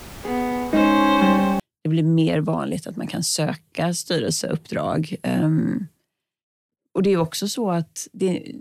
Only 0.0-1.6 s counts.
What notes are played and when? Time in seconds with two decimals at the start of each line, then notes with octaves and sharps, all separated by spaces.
0.25 B3 G#4
0.73 G#3 C#4 D#4 C5
1.21 G3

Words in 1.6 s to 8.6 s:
det blir mer vanligt att man kan söka styrelseuppdrag. Ehm, och det är också så att det,